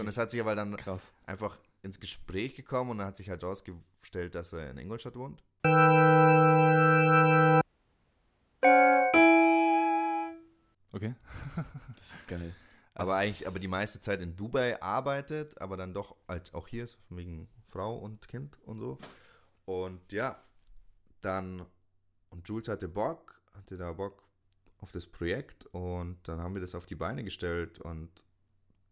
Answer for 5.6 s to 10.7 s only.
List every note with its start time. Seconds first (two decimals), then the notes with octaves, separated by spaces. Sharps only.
5.64 D#3 B4 G5 E6
8.63 C#4 C5 F#5
9.14 E4 G#5 D7